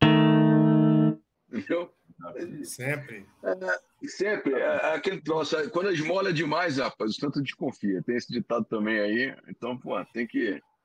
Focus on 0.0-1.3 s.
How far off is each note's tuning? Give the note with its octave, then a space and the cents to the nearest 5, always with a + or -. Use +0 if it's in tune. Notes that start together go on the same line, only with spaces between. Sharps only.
D#3 +0 A3 +0